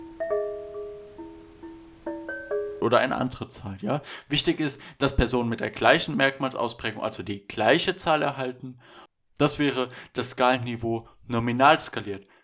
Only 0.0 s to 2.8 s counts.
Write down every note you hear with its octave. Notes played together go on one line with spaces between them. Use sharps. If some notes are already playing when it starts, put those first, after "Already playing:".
Already playing: E4
E5
G#4 D#5
G#4
E4
E4
E4 D5
C#5
G#4 D5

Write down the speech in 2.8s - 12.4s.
oder eine andere Zahl, ja. Wichtig ist, dass Personen mit der gleichen Merkmalsausprägung, also die gleiche Zahl erhalten. Das wäre das Skalenniveau nominal skaliert.